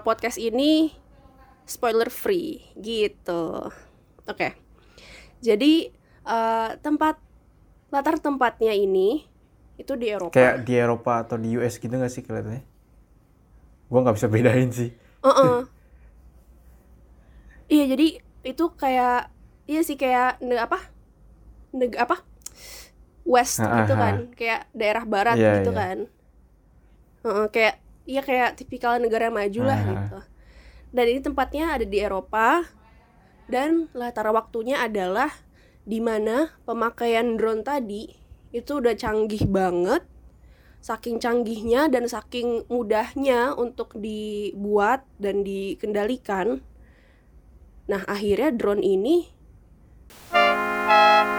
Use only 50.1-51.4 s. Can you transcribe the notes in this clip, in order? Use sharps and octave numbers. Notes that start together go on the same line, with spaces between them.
G#3 C4 F4 D5 F5
E5 G#5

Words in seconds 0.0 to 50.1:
podcast ini spoiler free gitu. Oke. Jadi eh, tempat latar tempatnya ini itu di Eropa. kayak di Eropa atau di US gitu nggak sih kelihatannya gua nggak bisa bedain sih Heeh. Iya, jadi itu kayak iya sih kayak neg apa? Neg apa? west Ah, gitu ah, kan kayak daerah barat Iya, gitu iya. kan Heeh, kayak iya kayak tipikal negara maju lah Ah, ah. gitu dan ini tempatnya ada di Eropa dan latar waktunya adalah di mana pemakaian drone tadi itu udah canggih banget saking canggihnya dan saking mudahnya untuk dibuat dan dikendalikan. Nah akhirnya drone ini